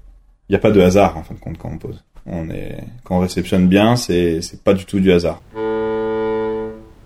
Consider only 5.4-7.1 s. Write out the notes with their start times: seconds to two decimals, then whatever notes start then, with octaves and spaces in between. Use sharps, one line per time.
5.53 A2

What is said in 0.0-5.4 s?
il y a pas de hasard en fin de compte quand on pose. On est quand on réceptionne bien, c'est c'est pas du tout du hasard.